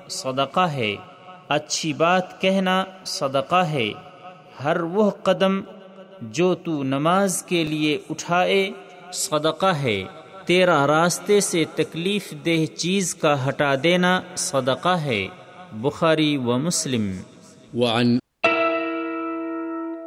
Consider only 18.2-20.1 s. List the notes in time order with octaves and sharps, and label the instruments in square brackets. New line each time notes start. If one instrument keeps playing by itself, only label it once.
[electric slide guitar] E4 A#4 E5